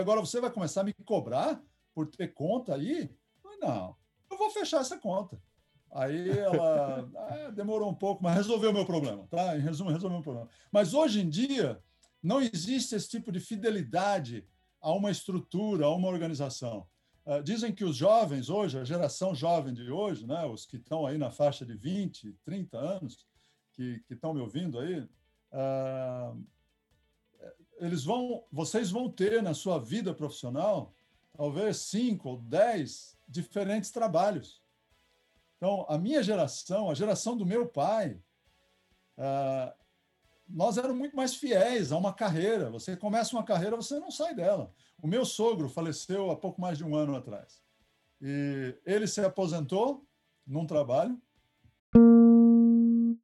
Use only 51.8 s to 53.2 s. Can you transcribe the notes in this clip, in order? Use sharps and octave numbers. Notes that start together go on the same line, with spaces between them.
A#3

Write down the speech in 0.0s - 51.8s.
Agora você vai começar a me cobrar por ter conta aí? Falei, não, eu vou fechar essa conta. Aí ela ah, demorou um pouco, mas resolveu o meu problema, tá? Em resumo, resolveu o meu problema. Mas hoje em dia, não existe esse tipo de fidelidade a uma estrutura, a uma organização. Uh, dizem que os jovens hoje, a geração jovem de hoje, né, os que estão aí na faixa de 20, 30 anos, que, estão me ouvindo aí, uh, eles vão, vocês vão ter na sua vida profissional talvez cinco ou dez diferentes trabalhos. Então, a minha geração, a geração do meu pai, uh, nós éramos muito mais fiéis a uma carreira. Você começa uma carreira, você não sai dela. O meu sogro faleceu há pouco mais de um ano atrás. E ele se aposentou num trabalho.